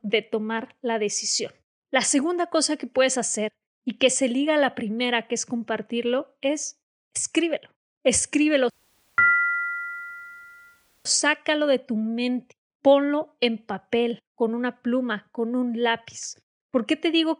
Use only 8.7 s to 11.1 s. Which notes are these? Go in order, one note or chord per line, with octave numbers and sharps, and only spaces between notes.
F6 B6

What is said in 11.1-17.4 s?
sácalo de tu mente, ponlo en papel, con una pluma, con un lápiz. ¿Por qué te digo